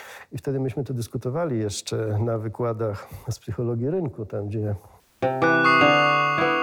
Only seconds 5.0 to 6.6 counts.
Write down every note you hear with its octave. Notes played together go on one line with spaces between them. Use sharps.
C3
E3 D6 F#6
C#6 D#6 C7
D3 F7
B3 E4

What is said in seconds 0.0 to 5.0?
I wtedy myśmy to dyskutowali jeszcze na wykładach z psychologii rynku, tam gdzie